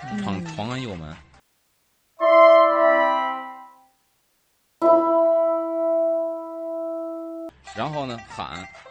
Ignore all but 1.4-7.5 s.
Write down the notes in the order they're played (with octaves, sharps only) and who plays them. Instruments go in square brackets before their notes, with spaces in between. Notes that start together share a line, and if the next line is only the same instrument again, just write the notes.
[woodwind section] E4 D5 E5 [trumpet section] C6
[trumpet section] C4 B5
[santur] E4 B5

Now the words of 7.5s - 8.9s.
然后呢，喊